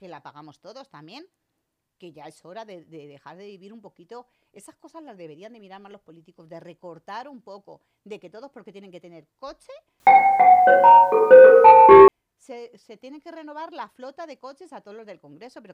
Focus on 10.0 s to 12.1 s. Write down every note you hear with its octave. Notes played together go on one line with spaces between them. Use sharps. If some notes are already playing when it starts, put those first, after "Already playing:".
G5
F#5
C#5
A#5
A4
C5
A#4
A5
G4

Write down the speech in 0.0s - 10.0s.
Que la pagamos todos también que ya es hora de, de, dejar de vivir un poquito. Esas cosas las deberían de mirar más los políticos, de recortar un poco, de que todos, porque tienen que tener coche,